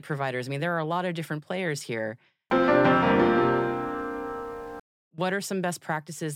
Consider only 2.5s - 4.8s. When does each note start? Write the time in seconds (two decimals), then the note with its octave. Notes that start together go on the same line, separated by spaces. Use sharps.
2.51 F3 C4
2.68 C3 D4
2.85 F2 C4
3.02 G1 A#3
3.20 F3
3.35 C3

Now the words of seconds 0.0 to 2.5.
providers? I mean, there are a lot of different players here.